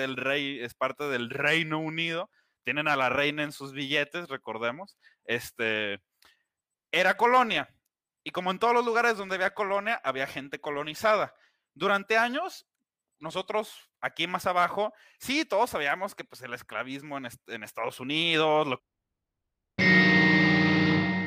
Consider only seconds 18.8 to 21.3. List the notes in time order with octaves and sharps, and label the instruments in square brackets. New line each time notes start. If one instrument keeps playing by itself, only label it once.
[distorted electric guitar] G2 D#3 [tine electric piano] F#3 [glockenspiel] A#6 C7 C#7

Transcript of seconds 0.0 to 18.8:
del rey, es parte del Reino Unido, tienen a la reina en sus billetes, recordemos, este, era colonia, y como en todos los lugares donde había colonia, había gente colonizada. Durante años, nosotros aquí más abajo, sí, todos sabíamos que pues el esclavismo en Estados Unidos, lo